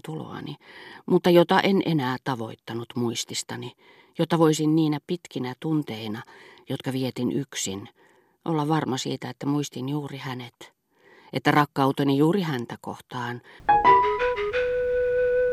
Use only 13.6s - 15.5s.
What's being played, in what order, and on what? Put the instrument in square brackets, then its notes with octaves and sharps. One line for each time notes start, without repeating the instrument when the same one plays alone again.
[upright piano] G#5
[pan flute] G4 [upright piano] B5
[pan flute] G#4
B4
G#4
B4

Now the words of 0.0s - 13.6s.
tuloani, mutta jota en enää tavoittanut muististani, jotta voisin niinä pitkinä tunteina, jotka vietin yksin, olla varma siitä, että muistin juuri hänet, että rakkauteni juuri häntä kohtaan